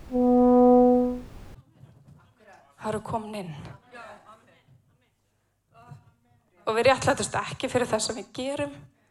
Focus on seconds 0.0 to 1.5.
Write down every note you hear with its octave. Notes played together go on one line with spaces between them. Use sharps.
B3